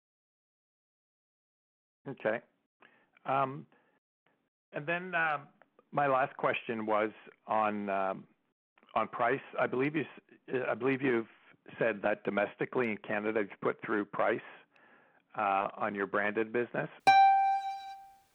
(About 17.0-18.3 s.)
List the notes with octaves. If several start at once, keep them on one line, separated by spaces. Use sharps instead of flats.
G5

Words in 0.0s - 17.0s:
A- okay. Um, um, My last question was on um, on price. I believe you've said that domestically in Canada, you've put through price uh, on your branded business.